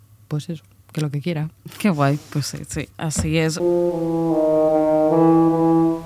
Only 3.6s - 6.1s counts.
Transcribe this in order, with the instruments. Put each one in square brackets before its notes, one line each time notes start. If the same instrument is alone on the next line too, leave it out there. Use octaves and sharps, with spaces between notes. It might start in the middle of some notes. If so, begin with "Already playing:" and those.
Already playing: [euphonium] F3
E3
D#3
D#3
E3
E3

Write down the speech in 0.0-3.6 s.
pues eso que lo que quiera. Qué guay, pues sí, sí, así es.